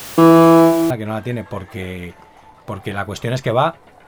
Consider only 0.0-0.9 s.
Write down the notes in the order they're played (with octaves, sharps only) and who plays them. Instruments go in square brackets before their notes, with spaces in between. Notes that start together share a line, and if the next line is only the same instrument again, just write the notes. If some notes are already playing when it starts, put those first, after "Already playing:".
[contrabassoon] E3